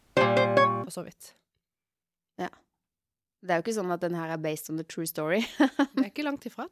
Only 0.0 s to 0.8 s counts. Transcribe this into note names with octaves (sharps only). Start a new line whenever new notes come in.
A#2 G3 C5
C5
C#5